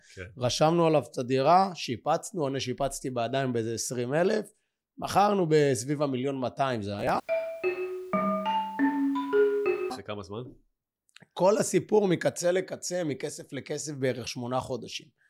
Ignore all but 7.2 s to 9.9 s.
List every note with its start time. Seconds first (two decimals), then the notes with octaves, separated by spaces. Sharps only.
7.29 E5
7.64 F#4
8.13 G3
8.46 A5
8.79 C#4
9.15 B5
9.33 G#4
9.66 F#4